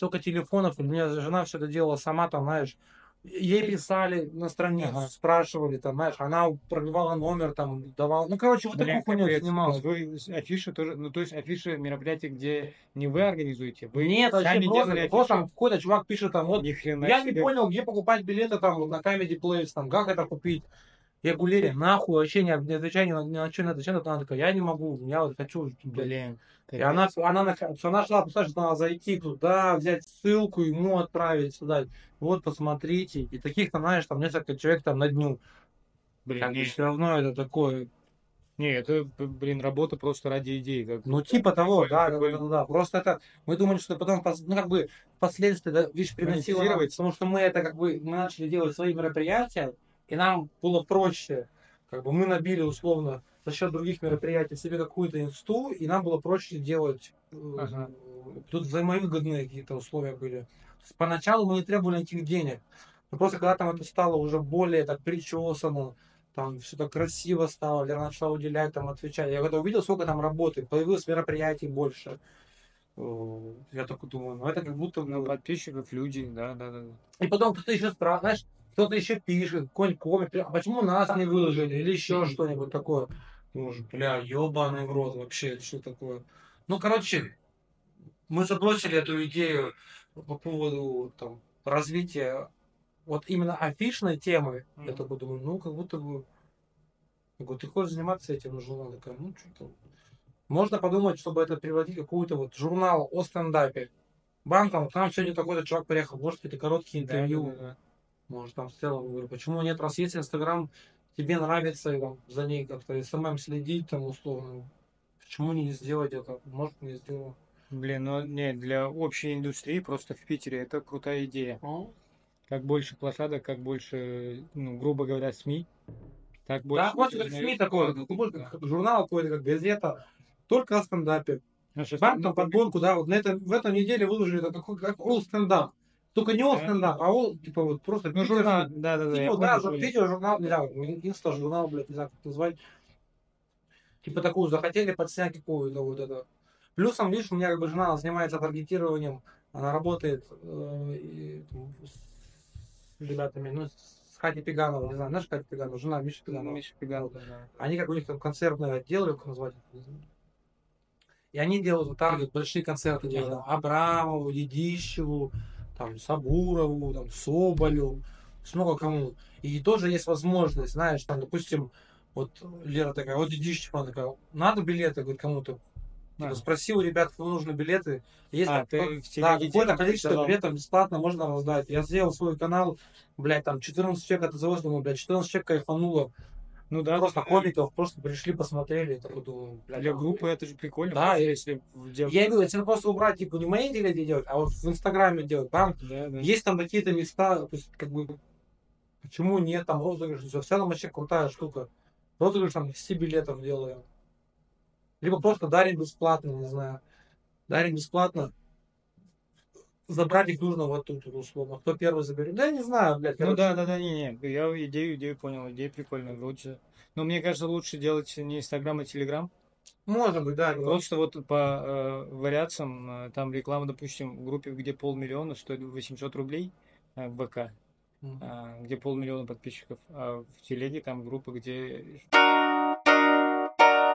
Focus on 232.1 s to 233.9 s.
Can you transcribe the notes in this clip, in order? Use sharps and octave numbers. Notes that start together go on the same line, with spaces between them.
D4 F#4 A#4 D#5
D4 F#4 A#4 D#5
D4 F#4 A#4 D#5